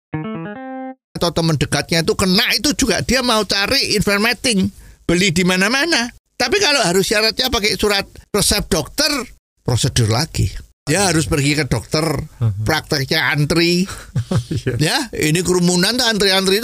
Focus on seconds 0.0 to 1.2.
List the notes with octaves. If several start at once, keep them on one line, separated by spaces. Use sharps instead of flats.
D#3
A3
E3
G#3
C4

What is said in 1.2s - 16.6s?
atau teman dekatnya itu kena itu juga dia mau cari ivermectin, beli di mana-mana. Tapi kalau harus syaratnya pakai surat resep dokter, prosedur lagi. Dia harus pergi ke dokter, prakteknya antri. ya, ini kerumunan tuh antri-antri